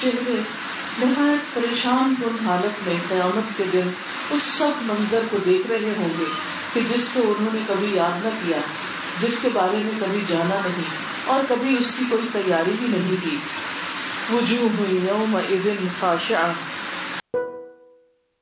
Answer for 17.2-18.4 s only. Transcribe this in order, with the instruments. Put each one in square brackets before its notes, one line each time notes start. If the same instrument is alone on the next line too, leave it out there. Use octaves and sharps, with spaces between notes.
[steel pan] B4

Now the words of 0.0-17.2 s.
چہرے نہایت پریشان کن حالت میں قیامت کے دن اس سب منظر کو دیکھ رہے ہوں گے کہ جس کو انہوں نے کبھی یاد نہ کیا، جس کے بارے میں کبھی جانا نہیں اور کبھی اس کی کوئی تیاری بھی نہیں کی۔ وجوہ یوم ادن خاشع